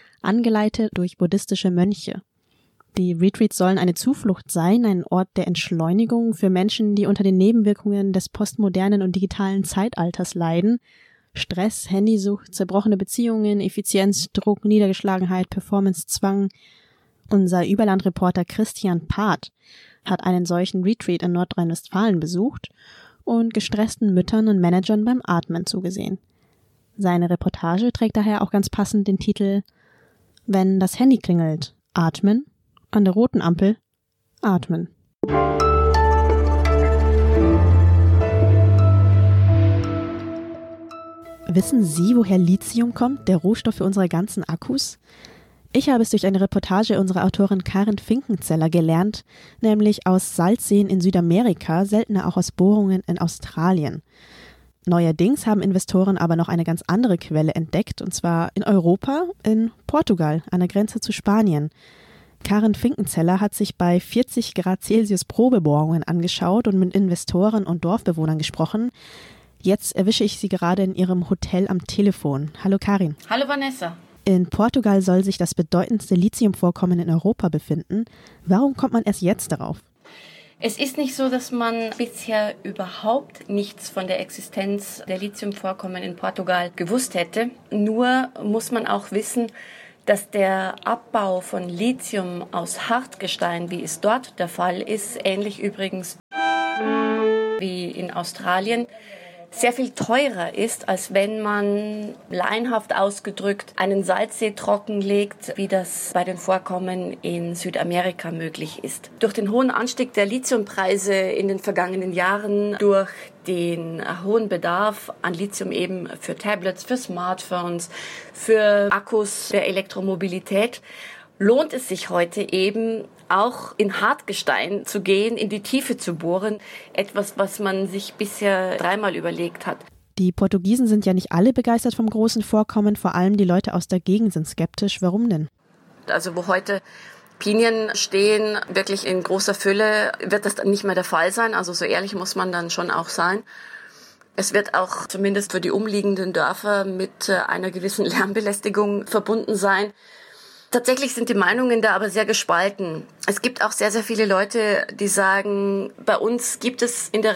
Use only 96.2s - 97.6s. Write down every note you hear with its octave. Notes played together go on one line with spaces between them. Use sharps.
E4 G5
A3 C#4
A4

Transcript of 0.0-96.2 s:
angeleitet durch buddhistische Mönche. Die Retreats sollen eine Zuflucht sein, ein Ort der Entschleunigung für Menschen, die unter den Nebenwirkungen des postmodernen und digitalen Zeitalters leiden Stress, Handysucht, zerbrochene Beziehungen, Effizienz, Druck, Niedergeschlagenheit, Performancezwang. Unser Überlandreporter Christian Part hat einen solchen Retreat in Nordrhein-Westfalen besucht und gestressten Müttern und Managern beim Atmen zugesehen. Seine Reportage trägt daher auch ganz passend den Titel Wenn das Handy klingelt, atmen, an der roten Ampel, atmen. Wissen Sie, woher Lithium kommt, der Rohstoff für unsere ganzen Akkus? Ich habe es durch eine Reportage unserer Autorin Karin Finkenzeller gelernt, nämlich aus Salzseen in Südamerika, seltener auch aus Bohrungen in Australien. Neuerdings haben Investoren aber noch eine ganz andere Quelle entdeckt, und zwar in Europa, in Portugal, an der Grenze zu Spanien. Karin Finkenzeller hat sich bei 40 Grad Celsius Probebohrungen angeschaut und mit Investoren und Dorfbewohnern gesprochen. Jetzt erwische ich Sie gerade in Ihrem Hotel am Telefon. Hallo Karin. Hallo Vanessa. In Portugal soll sich das bedeutendste Lithiumvorkommen in Europa befinden. Warum kommt man erst jetzt darauf? Es ist nicht so, dass man bisher überhaupt nichts von der Existenz der Lithiumvorkommen in Portugal gewusst hätte. Nur muss man auch wissen, dass der Abbau von Lithium aus Hartgestein, wie es dort der Fall ist, ähnlich übrigens